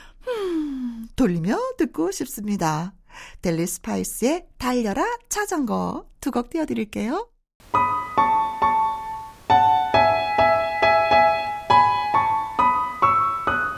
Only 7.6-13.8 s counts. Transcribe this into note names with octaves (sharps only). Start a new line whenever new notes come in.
B5 D#6
A5 C#6
A5 C#6
F#5 A5
E5 G#5
E5 G#5
E5 G#5
E5 G#5
G#5 B5
A5 C#6
B5 D#6
C#6 E6
D#6 F#6